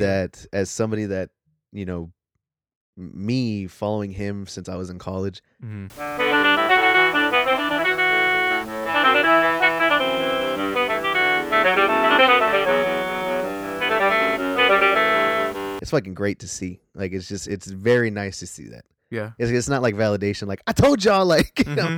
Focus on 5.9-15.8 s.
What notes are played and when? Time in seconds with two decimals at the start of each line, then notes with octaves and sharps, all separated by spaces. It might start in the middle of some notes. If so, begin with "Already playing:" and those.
5.99 D3
6.19 D3 B3
6.32 D4
6.38 G2
6.43 D4
6.57 A2 E4
6.69 F#4
6.76 A2
6.82 F#4
6.94 E3 F#4
7.14 A2 D4
7.32 E3 B3
7.46 C4
7.52 E3
7.58 D4
7.70 E3 D4
7.79 E4
7.84 F#4
7.90 E3
7.96 F#4
8.08 A2
8.28 A2
8.46 A2
8.66 A2
8.85 E3
8.94 D4
9.04 F#2 C4
9.14 D4
9.23 E3 E4
9.42 E3
9.61 E3 F#4
9.80 E3 E4
9.90 D4
9.99 F#2 C4
10.18 E3
10.37 G2
10.57 G2
10.75 G2 B3
10.88 A3
10.94 E3
11.03 G4
11.13 D3 F#4
11.32 E2
11.52 E2 A3
11.64 F#3
11.71 E2
11.77 G3
11.89 F#2 A3
12.02 E4
12.08 F#2 D4
12.19 C4
12.28 F#2 B3
12.41 A3
12.46 D3
12.53 G3
12.66 E2 F#3
12.84 E2
13.04 E2
13.23 E2
13.42 G2
13.61 E3
13.80 G2 B3
13.90 A3
13.98 G2 G3
14.09 A3
14.18 F#2
14.38 F#2
14.56 F#2 B3
14.69 G3
14.76 F#2
14.82 G3
14.93 E3 A3
15.13 G2
15.32 G2
15.52 G2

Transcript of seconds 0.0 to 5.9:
that as somebody that you know me following him since I was in college, Mhm.